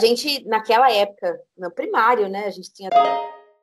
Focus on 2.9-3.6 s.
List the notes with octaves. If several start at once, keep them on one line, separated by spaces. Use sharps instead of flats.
G#4 D#5 F5 A#5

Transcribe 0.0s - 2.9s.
gente, naquela época, no primário, né, a gente tinha